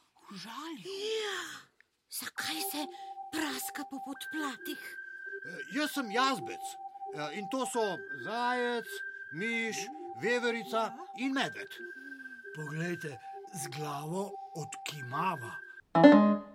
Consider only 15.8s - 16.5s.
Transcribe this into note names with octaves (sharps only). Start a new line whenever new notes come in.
E3
D4
G#3